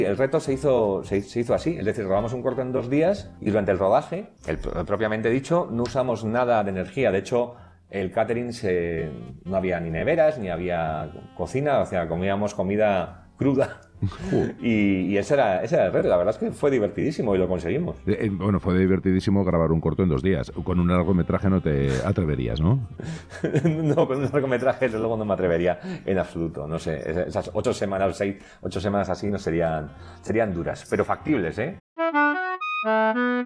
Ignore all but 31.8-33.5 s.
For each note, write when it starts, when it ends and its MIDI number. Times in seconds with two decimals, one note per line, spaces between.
31.98 32.09 64
32.13 32.32 62
32.34 32.55 66
32.61 32.82 87
32.85 33.11 57
33.15 33.40 59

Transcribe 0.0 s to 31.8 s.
El reto se hizo, se, se hizo así. Es decir, rodamos un corto en dos días y durante el rodaje, el, pro- propiamente dicho, no usamos nada de energía. De hecho, el catering se, no había ni neveras, ni había cocina, o sea, comíamos comida cruda. y y ese, era, ese era el reto. La verdad es que fue divertidísimo y lo conseguimos. Eh, eh, bueno, fue divertidísimo grabar un corto en dos días. Con un largometraje no te atreverías, ¿no? no, con un largometraje desde luego no me atrevería en absoluto. No sé, es- esas ocho semanas, seis, ocho semanas así no serían, serían duras, pero factibles, ¿eh?